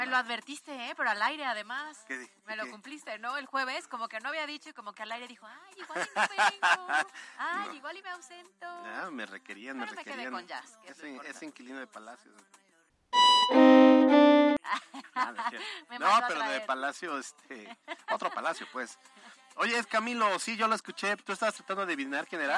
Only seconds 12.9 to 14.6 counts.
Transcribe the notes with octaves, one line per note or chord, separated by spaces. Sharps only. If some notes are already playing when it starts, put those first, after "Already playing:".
B5
C4 D#4
D4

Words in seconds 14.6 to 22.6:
Ah, no. Me pero de. Palacio, este, otro Palacio, pues. Oye, es Camilo, sí, yo lo escuché. ¿Tú estabas tratando de adivinar quién era?